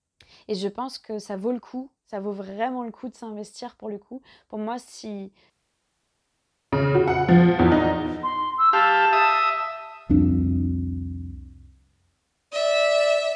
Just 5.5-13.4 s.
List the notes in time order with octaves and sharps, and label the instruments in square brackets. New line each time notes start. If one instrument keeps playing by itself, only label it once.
[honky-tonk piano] C#3
F#4
F#5
F3
E2
D#4
[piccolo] C6
E6
[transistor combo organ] G4 F5 [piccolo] A5
[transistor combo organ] E5 D#6
[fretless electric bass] C2 F2 D4
[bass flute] D5 [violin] E5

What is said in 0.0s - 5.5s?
Et je pense que ça vaut le coup ça vaut vraiment le coup de s'investir pour le coup. Pour moi, s'il